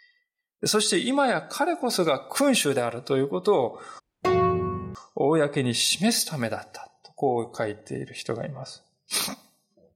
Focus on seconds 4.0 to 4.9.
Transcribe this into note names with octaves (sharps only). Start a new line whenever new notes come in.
G1 E2 G2 B2 F3 F#4 F5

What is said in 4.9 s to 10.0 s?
公に示すためだった。とこう書いている人がいます。